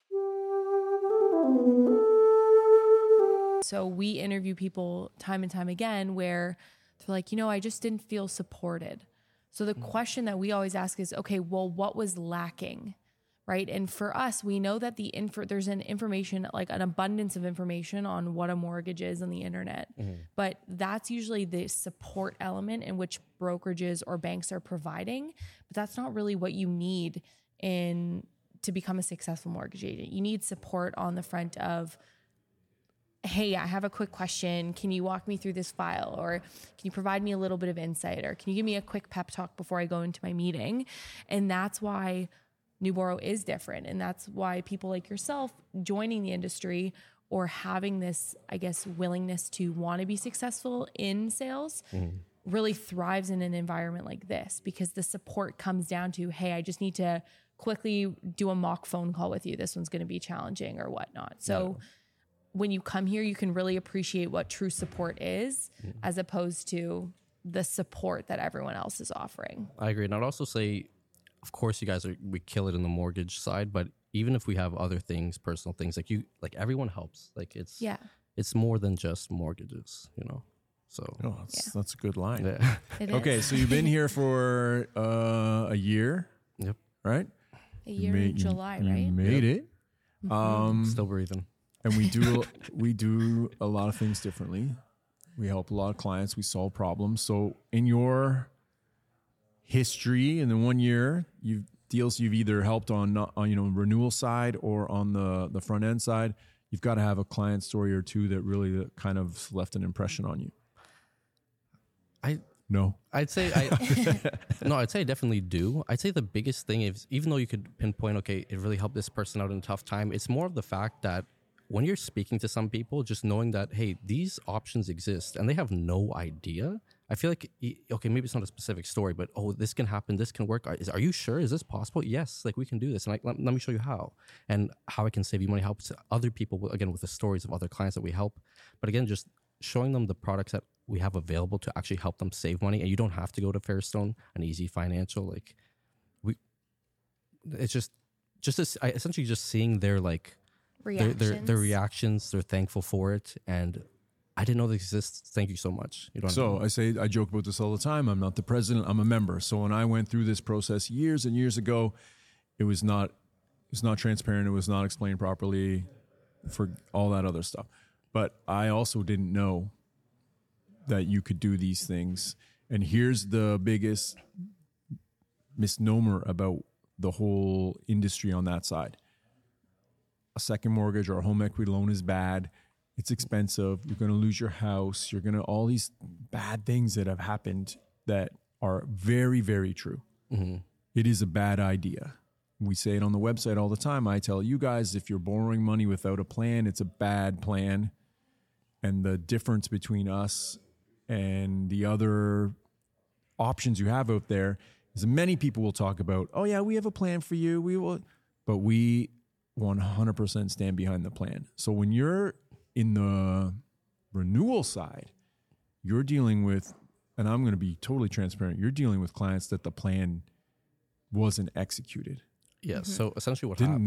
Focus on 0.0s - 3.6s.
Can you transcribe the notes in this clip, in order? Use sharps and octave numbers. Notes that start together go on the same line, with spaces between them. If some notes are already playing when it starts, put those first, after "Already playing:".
G4
G4
A4
G4
E4
C4
B3
B3
B3
A4
A4
G4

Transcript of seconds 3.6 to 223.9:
So we interview people time and time again where they're like, you know, I just didn't feel supported. So the question that we always ask is, okay, well, what was lacking? Right. And for us, we know that the info there's an information, like an abundance of information on what a mortgage is on the internet. But that's usually the support element in which brokerages or banks are providing. But that's not really what you need in to become a successful mortgage agent. You need support on the front of hey, I have a quick question. Can you walk me through this file? Or can you provide me a little bit of insight? Or can you give me a quick pep talk before I go into my meeting? And that's why Nuborrow is different. And that's why people like yourself joining the industry or having this, I guess, willingness to want to be successful in sales mm-hmm. really thrives in an environment like this because the support comes down to, hey, I just need to quickly do a mock phone call with you. This one's going to be challenging or whatnot. So, when you come here, you can really appreciate what true support is as opposed to the support that everyone else is offering. I agree. And I'd also say, of course, you guys are we kill it in the mortgage side, but even if we have other things, personal things, like you, like everyone helps. Like it's Yeah. it's more than just mortgages, you know. So Oh, that's, that's a good line. yeah, Okay, so you've been here for uh, a year, yep, right? A year Made- in July, you right? Made it. Mm-hmm. Um, still breathing. and we do we do a lot of things differently. We help a lot of clients. We solve problems. So in your history in the one year, you've deals you've either helped on uh, on you know renewal side or on the the front end side. You've got to have a client story or two that really kind of left an impression on you. I No, I'd say I no, I'd say I definitely do. I'd say the biggest thing is even though you could pinpoint, okay, it really helped this person out in a tough time. It's more of the fact that when you're speaking to some people, just knowing that hey, these options exist and they have no idea. I feel like okay, maybe it's not a specific story, but oh, this can happen, this can work. Are, is, are you sure? Is this possible? Yes, like we can do this, and like let, let me show you how and how I can save you money. Helps other people again with the stories of other clients that we help, but again, just showing them the products that we have available to actually help them save money, and you don't have to go to Fairstone, an easy financial. Like we, it's just just this, I essentially just seeing their like their, Reactions. their their reactions. They're thankful for it, and I didn't know this exists. Thank you so much. You don't. So I say I joke about this all the time. I'm not the president. I'm a member. So when I went through this process years and years ago, it was not it was not transparent. It was not explained properly for all that other stuff. but I also didn't know that you could do these things. And here's the biggest misnomer about the whole industry on that side. A second mortgage or a home equity loan is bad. It's expensive. You're going to lose your house. You're going to all these bad things that have happened that are very, very true. Mm-hmm. It is a bad idea. We say it on the website all the time. I tell you guys if you're borrowing money without a plan, it's a bad plan. And the difference between us and the other options you have out there is many people will talk about, oh, yeah, we have a plan for you. We will, but we 100% stand behind the plan. So when you're in the renewal side, you're dealing with, and I'm going to be totally transparent, you're dealing with clients that the plan wasn't executed. Yeah. Mm-hmm. So essentially, what Didn't happened?